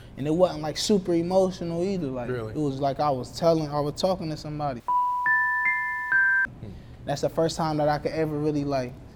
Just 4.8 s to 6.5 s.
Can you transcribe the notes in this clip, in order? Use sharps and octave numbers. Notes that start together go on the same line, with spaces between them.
B5
A6
C7
G6